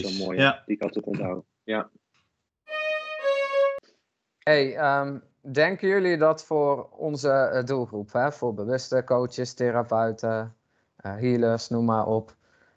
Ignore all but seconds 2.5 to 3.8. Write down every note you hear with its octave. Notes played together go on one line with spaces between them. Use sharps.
D#5
C#5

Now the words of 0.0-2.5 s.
Dat is wel mooi. Ja. Die kan het onthouden. Ja.